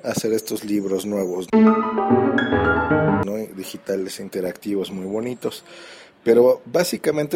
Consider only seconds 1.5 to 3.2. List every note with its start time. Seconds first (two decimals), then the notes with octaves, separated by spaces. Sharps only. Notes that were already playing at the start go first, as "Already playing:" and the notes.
1.53 A3
1.67 D#6
1.83 B5
1.98 G4
2.10 B2
2.24 C#4
2.38 G#6
2.52 E2
2.65 F6
2.76 A5
2.90 D#3
3.08 G2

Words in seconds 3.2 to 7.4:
¿no? digitales, interactivos, muy bonitos. Pero básicamente